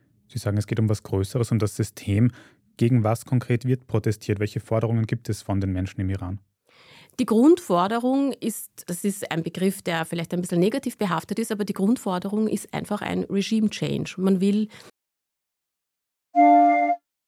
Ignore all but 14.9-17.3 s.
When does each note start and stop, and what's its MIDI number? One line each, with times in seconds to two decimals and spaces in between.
16.35 16.89 62
16.35 16.89 77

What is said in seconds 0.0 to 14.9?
Sie sagen, es geht um was Größeres, um das System. Gegen was konkret wird protestiert? Welche Forderungen gibt es von den Menschen im Iran? Die Grundforderung ist, das ist ein Begriff, der vielleicht ein bisschen negativ behaftet ist, aber die Grundforderung ist einfach ein Regime Change. Man will